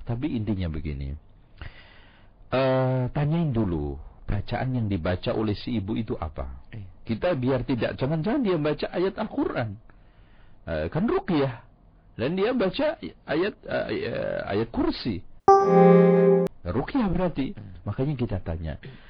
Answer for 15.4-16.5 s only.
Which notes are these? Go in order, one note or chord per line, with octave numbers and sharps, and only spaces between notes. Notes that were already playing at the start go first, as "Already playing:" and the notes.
G4
F3 G#3 C4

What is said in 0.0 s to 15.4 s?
Tapi intinya begini. Eh, tanyain dulu bacaan yang dibaca oleh si ibu itu apa. Kita biar tidak jangan-jangan dia baca ayat Al-Qur'an. Eh, kan ruqyah. Dan dia baca ayat eh, ayat kursi.